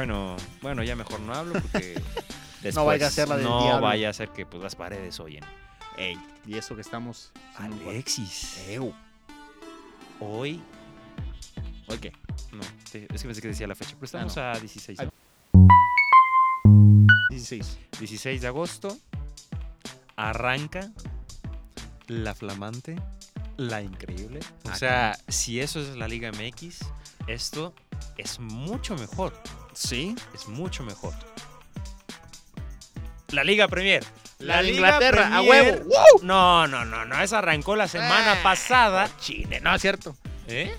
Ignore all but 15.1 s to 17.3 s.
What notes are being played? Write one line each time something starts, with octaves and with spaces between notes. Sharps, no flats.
F#2
B5
C#7
C6
G#2
F#6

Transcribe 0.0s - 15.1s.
bueno, bueno, ya mejor no hablo porque después No vaya a ser la del no diablo. vaya a ser que pues las paredes oyen. Ey, y eso que estamos. Alexis, Ew. hoy ¿Hoy qué? no, es que pensé que decía la fecha, pero estamos Ah, a 16, A ¿no?